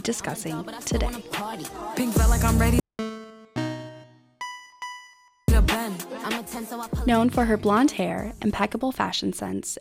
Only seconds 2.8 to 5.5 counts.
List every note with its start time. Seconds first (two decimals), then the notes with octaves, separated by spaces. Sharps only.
2.99 A3
3.56 B2 D#4
4.41 B5
4.82 B5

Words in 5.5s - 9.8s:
Known for her blonde hair, impeccable fashion sense,